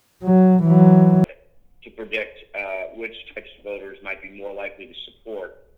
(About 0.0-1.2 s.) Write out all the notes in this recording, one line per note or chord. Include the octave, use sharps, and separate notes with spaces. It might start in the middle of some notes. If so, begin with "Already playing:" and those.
F#3
E3 F#3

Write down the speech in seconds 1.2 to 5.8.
it to predict uh, which types of voters might be more likely to support